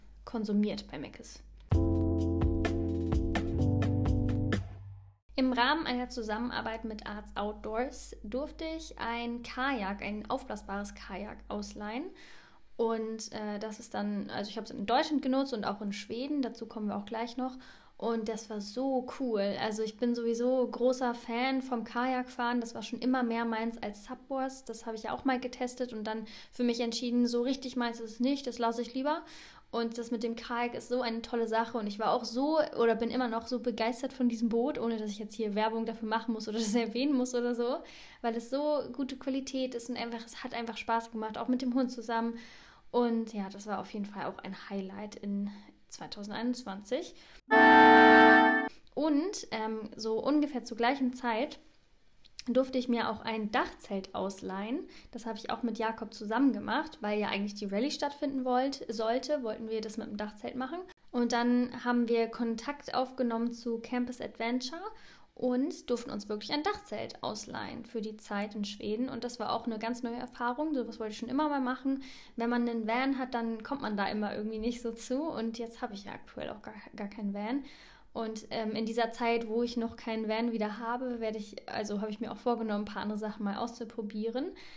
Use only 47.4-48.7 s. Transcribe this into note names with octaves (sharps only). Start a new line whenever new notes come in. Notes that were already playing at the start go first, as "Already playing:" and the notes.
A3 B3 C#4 D#4 G4 A4